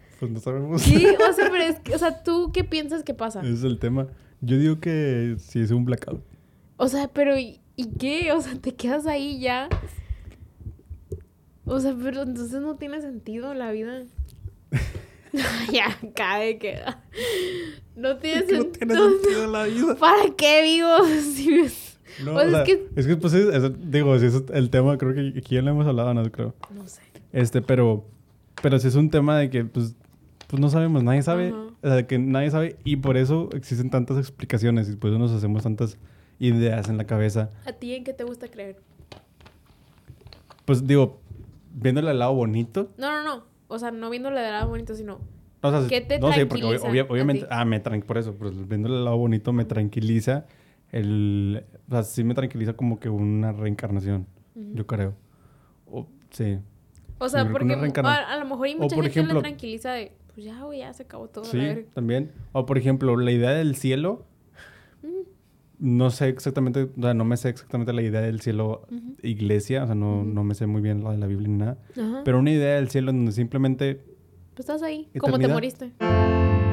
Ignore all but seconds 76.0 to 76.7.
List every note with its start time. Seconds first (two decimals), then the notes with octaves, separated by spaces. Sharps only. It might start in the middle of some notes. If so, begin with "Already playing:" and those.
Already playing: F3 A3
76.09 G2
76.15 F2
76.47 G2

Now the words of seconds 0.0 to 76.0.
Pues no sabemos. Sí, o sea, pero es que, o sea, ¿tú qué piensas que pasa? Ese es el tema. Yo digo que si es un blackout. O sea, pero ¿y, y qué? O sea, te quedas ahí ya. O sea, pero entonces no tiene sentido la vida. ya, cae que no tiene Que no sentido. tiene sentido la vida. ¿Para qué vivo? Si ves- No, Pues o es que- es que pues es- es- digo, si es el tema, creo que aquí ya lo hemos hablado, no creo. No sé. Este, pero, pero si es un tema de que, pues, pues no sabemos, nadie sabe, o sea, que nadie sabe y por eso existen tantas explicaciones y por eso nos hacemos tantas ideas en la cabeza. ¿A ti en qué te gusta creer? Pues digo, viéndole al lado bonito, No, no, no. O sea, no viéndole de lado bonito, sino... o sea, ¿Qué te no sé, porque obvia- obviamente, ah, me por eso, pues viéndole al lado bonito me tranquiliza el, o sea, sí me tranquiliza como que una reencarnación, yo creo. O, sí. O sea, Yo porque a, lo mejor hay O, mucha por gente ejemplo- tranquiliza de... Pues ya, güey, ya se acabó todo. Sí, verga". también. O por ejemplo, la idea del cielo. No sé exactamente, o sea, no me sé exactamente la idea del cielo Ujú. iglesia, o sea, no, Ujú. no me sé muy bien la de la Biblia ni nada. Ajá. Pero una idea del cielo donde simplemente, Pues estás ahí. Como te moriste.